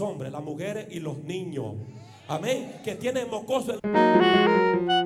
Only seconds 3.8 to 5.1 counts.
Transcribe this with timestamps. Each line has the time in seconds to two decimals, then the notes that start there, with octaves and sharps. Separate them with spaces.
3.84 G#3
3.94 F#3 A#3 D#4
4.14 F3 G#3
4.20 F#4
4.33 F3 G#3
4.47 A#4
4.53 F#3
4.73 F3
4.88 F#5